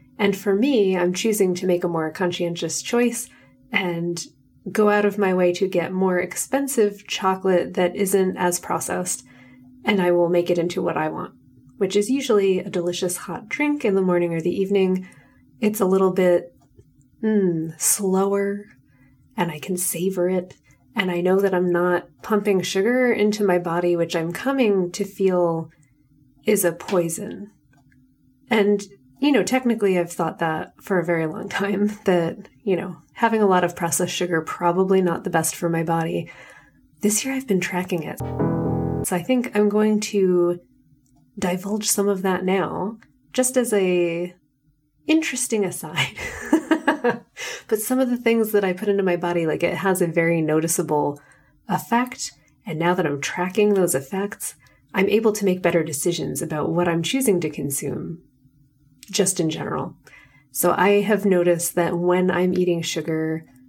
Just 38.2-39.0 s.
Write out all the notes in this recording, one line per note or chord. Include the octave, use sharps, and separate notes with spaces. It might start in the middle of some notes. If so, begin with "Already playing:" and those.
Already playing: E1
E2 C#3 E3 G#3
E1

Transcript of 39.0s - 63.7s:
So I think I'm going to divulge some of that now just as a interesting aside. but some of the things that I put into my body like it has a very noticeable effect and now that I'm tracking those effects, I'm able to make better decisions about what I'm choosing to consume just in general. So I have noticed that when I'm eating sugar,